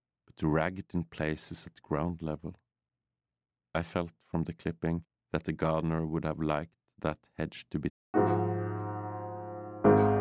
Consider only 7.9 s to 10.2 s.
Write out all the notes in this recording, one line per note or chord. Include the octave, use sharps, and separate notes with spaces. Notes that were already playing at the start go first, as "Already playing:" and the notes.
G#2 F3 G#3 D#4 F#4
G#1 G#2 D#3 G#3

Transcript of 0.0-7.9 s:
but ragged in places at ground level. I felt from the clipping that the gardener would have liked that hedge to be